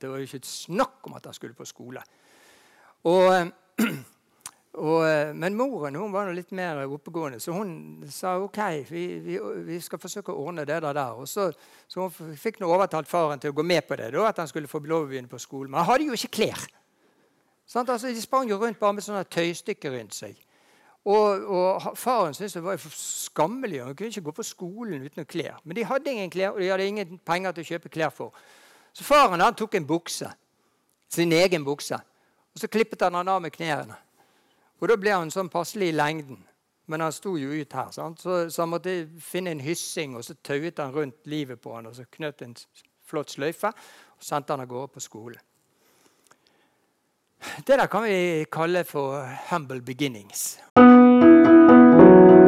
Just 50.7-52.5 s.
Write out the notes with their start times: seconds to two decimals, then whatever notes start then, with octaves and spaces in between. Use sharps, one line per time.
50.76 B3
51.21 E4
51.45 E4
51.68 B3
51.92 E3
51.99 F#3
52.29 E4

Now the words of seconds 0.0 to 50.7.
Det var jo ikke et snakk om at han skulle på skole. Og og, eh, men moren hun var litt mer oppegående, så hun sa ok, vi, vi, vi skal forsøke å ordne det der. Og så, så hun fikk nå overtalt faren til å gå med på det, da, at han skulle få lov å begynne på skolen. Men han hadde jo ikke klær. Sånn, altså, de sprang jo rundt bare med sånne tøystykker rundt seg. Og, og Faren syntes det var skammelig. Han kunne ikke gå på skolen uten klær. Men de hadde ingen klær, og de hadde ingen penger til å kjøpe klær for. Så faren han tok en bukse, sin egen bukse, og så klippet han den av med knærne. Og Da ble han sånn passelig i lengden. Men han sto jo ut her. Så, så, han måtte finne en hyssing, og så tauet han rundt livet på han, og så knøt en flott sløyfe og sendte han av gårde på skolen. Det der kan vi kalle for 'humble beginnings'.